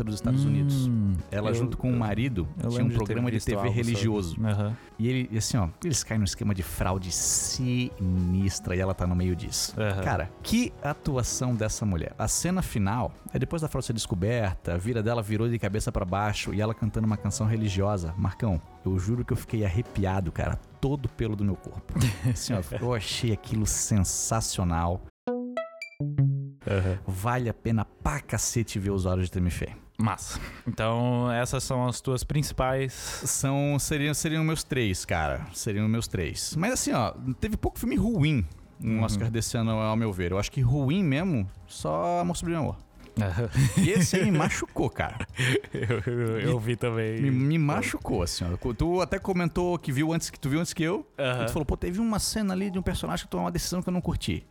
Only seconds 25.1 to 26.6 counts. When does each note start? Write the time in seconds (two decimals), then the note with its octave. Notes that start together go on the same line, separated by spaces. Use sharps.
25.27 B3
25.57 E5
25.82 D7
26.00 D3
26.18 C#3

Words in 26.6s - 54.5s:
Aham. Vale a pena pra cacete ver os olhos de Faye. Massa. Então, essas são as tuas principais. São, seriam, seriam meus três, cara. Seriam meus três. Mas assim, ó, teve pouco filme ruim no Oscar desse ano, ao meu ver. Eu acho que ruim mesmo, só Amor Sobre Amor. E esse aí me machucou, cara. eu, eu, eu vi também. Me, me machucou, assim, ó. Tu até comentou que viu antes que tu viu antes que eu. E tu falou, pô, teve uma cena ali de um personagem que tomou uma decisão que eu não curti.